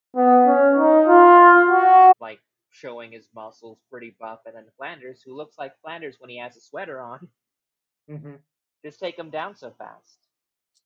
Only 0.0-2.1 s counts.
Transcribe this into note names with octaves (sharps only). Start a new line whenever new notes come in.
B3
C#4
D#4
F4
F#4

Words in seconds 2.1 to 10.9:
like showing his muscles, pretty buff, and then Flanders, who looks like Flanders when he has a sweater on, Mm-hmm. just take him down so fast.